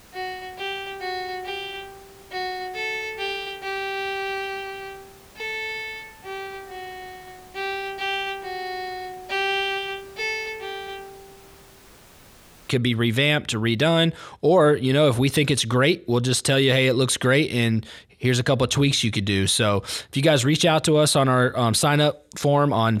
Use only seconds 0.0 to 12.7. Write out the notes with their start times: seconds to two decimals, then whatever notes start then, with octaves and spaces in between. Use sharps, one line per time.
0.13 F#4
0.57 G4
1.00 F#4
1.44 G4
2.31 F#4
2.74 A4
3.18 G4
3.62 G4
5.36 A4
6.24 G4
6.67 F#4
7.55 G4
7.98 G4
8.42 F#4
9.29 G4
10.17 A4
10.60 G4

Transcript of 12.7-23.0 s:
could be revamped or redone or you know if we think it's great we'll just tell you hey it looks great and here's a couple of tweaks you could do. So if you guys reach out to us on our um, sign up form on